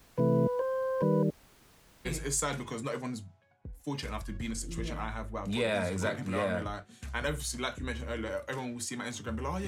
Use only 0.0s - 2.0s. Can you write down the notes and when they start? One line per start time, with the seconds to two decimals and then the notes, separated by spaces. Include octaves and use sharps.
0.18 C3 E3 A3 B4
0.59 C5
1.01 D#3 G3 B4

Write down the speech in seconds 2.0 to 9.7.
It's, it's sad because not everyone's fortunate enough to be in a situation I have where I've Yeah, exactly, people yeah. me, like, and obviously, like you mentioned earlier, everyone will see my Instagram, be like, oh yeah,